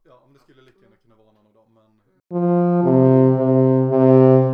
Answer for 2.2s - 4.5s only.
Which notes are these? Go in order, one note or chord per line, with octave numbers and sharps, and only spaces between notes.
F3
C3
C3
C3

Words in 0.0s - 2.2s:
Ja, men det skulle lika gärna Mm. kunna vara någon av dem, men Mm.